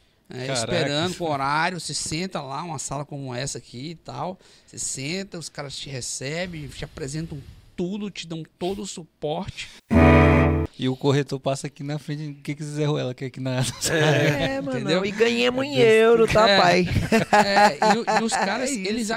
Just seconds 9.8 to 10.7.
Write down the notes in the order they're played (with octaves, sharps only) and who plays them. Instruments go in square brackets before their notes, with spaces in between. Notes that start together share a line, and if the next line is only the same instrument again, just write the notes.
[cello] E2 D3